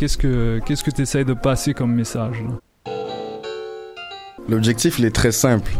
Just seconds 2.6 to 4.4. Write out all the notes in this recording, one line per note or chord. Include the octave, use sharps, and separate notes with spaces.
G2 A#2 D3 G3
E2 A2 D3 G4
F#4 A4 C#5 G5
F5 D#6
G4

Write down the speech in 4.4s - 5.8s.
L'objectif, il est très simple.